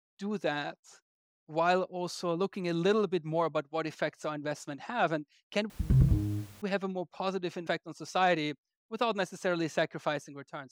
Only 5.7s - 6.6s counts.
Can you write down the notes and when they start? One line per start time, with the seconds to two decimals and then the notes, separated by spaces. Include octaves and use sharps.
5.79 D#3
5.90 C3
6.00 E3
6.11 G#2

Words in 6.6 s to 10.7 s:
we have a more positive effect on society without necessarily sacrificing returns?